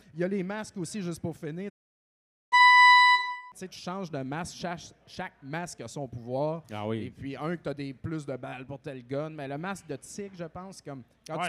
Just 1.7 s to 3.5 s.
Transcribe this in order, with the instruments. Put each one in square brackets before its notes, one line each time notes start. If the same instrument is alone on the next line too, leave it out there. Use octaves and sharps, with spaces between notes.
[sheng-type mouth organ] B5